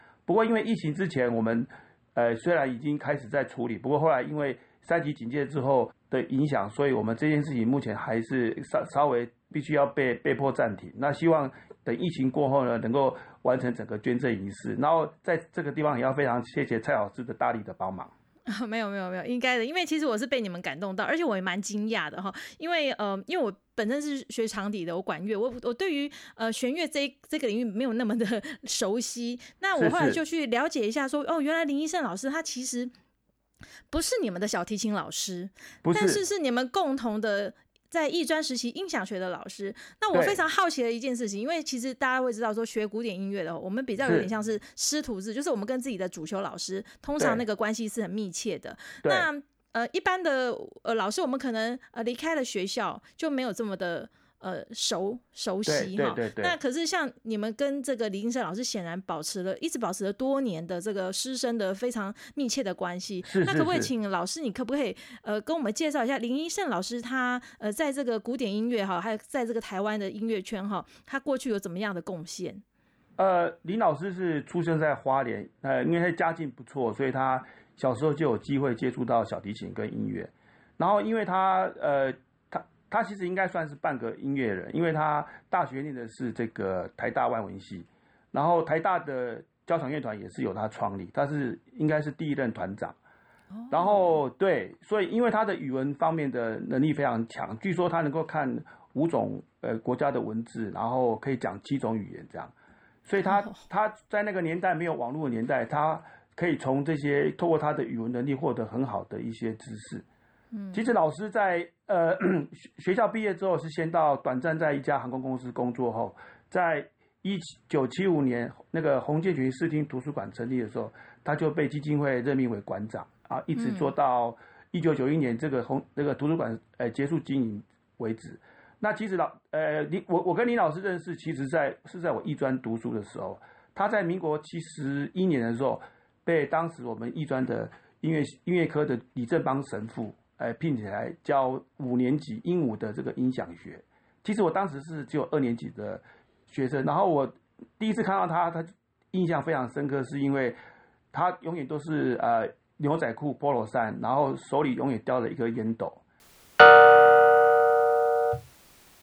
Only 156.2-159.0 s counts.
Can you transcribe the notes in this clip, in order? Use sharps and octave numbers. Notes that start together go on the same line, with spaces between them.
A#4 D5 F#5 D#6 F6 F#6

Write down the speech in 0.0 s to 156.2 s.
不过因为疫情之前我们呃虽然已经开始在处理，不过后来因为三级警戒之后的影响，所以我们这件事情目前还是稍稍微必须要被被迫暂停。那希望等疫情过后呢，能够完成整个捐赠仪式。然后在这个地方也要非常谢谢蔡老师的大力的帮忙。没有没有没有，应该的，因为其实我是被你们感动到，而且我也蛮惊讶的哈，因为呃，因为我本身是学长笛的，我管乐，我我对于呃弦乐这这个领域没有那么的熟悉，那我后来就去了解一下，说哦，原来林医生老师他其实不是你们的小提琴老师，但是是你们共同的。在艺专实习音响学的老师，那我非常好奇的一件事情，因为其实大家会知道说学古典音乐的，我们比较有点像是师徒制，就是我们跟自己的主修老师通常那个关系是很密切的。那呃，一般的呃老师，我们可能呃离开了学校就没有这么的。呃，熟熟悉哈，那可是像你们跟这个李英胜老师，显然保持了一直保持了多年的这个师生的非常密切的关系。那可不可以请老师，你可不可以呃跟我们介绍一下林英胜老师他呃在这个古典音乐哈，还有在这个台湾的音乐圈哈，他过去有怎么样的贡献？呃，林老师是出生在花莲，呃，因为他家境不错，所以他小时候就有机会接触到小提琴跟音乐，然后因为他呃。他其实应该算是半个音乐人，因为他大学念的是这个台大外文系，然后台大的交响乐团也是由他创立，他是应该是第一任团长。然后对，所以因为他的语文方面的能力非常强，据说他能够看五种呃国家的文字，然后可以讲七种语言这样，所以他他在那个年代没有网络的年代，他可以从这些透过他的语文能力获得很好的一些知识。其实老师在呃学校毕业之后，是先到短暂在一家航空公司工作后，在一九七五年那个红建群视听图书馆成立的时候，他就被基金会任命为馆长啊，一直做到一九九一年这个红那个图书馆呃结束经营为止。那其实老呃林我我跟林老师认识，其实在是在我艺专读书的时候，他在民国七十一年的时候，被当时我们艺专的音乐音乐科的李正邦神父。呃，聘起来教五年级鹦鹉的这个音响学。其实我当时是只有二年级的学生，然后我第一次看到他，他印象非常深刻，是因为 他永远都是呃牛仔裤、polo 衫，然后手里永远叼着一个烟斗，